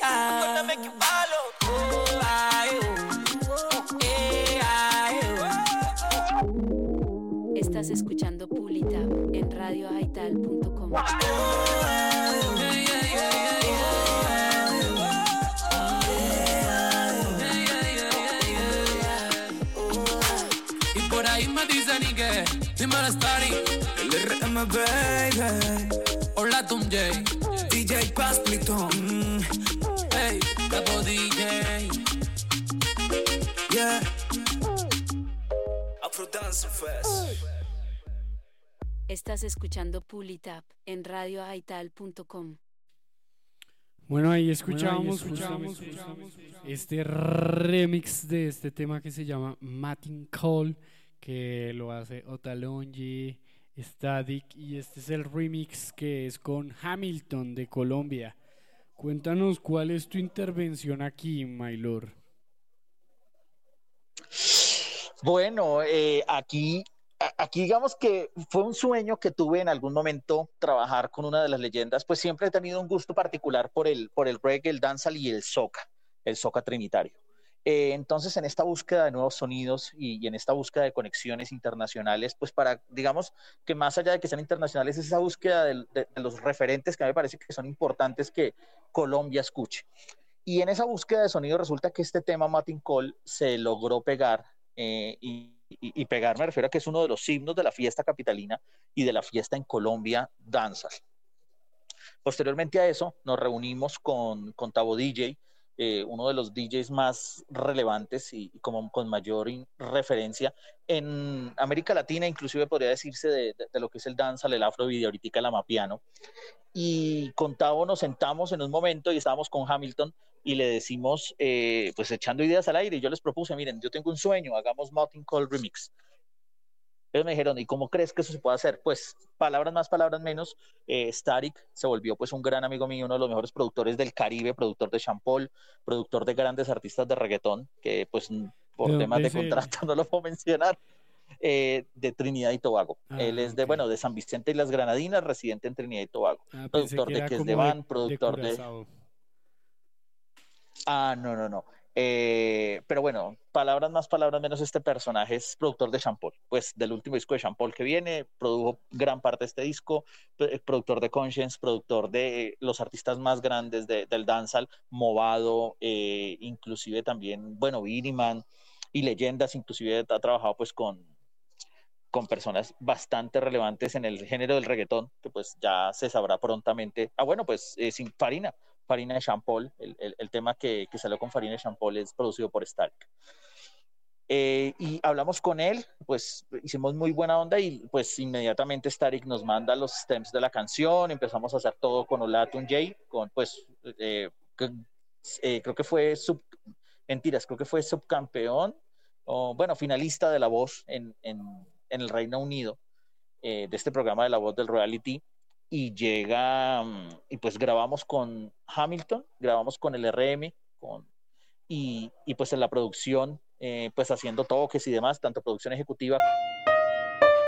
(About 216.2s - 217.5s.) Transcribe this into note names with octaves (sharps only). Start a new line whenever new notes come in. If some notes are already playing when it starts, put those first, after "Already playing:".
Already playing: F5
D#5
D5